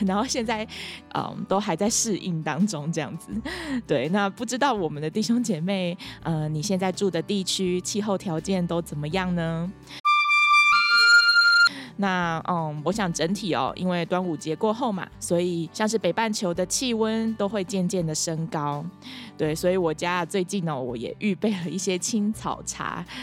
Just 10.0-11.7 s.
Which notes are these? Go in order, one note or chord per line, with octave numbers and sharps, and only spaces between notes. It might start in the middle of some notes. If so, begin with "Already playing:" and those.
D6
D6
D6
F6